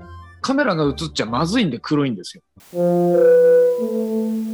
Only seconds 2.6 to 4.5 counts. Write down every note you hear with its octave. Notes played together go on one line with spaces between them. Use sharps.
F3
B4
A3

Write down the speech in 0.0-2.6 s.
カメラが映っちゃまずいんで黒いんですよ。